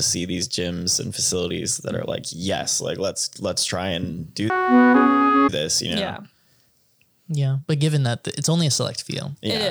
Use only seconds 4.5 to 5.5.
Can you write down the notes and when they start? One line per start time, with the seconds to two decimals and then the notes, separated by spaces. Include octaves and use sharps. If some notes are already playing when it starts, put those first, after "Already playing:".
Already playing: F#4
4.69 B3
4.95 C#4 G#4
5.33 C#4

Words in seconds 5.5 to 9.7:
this you know yeah Yeah, but given that th- it's only a select few, Yeah.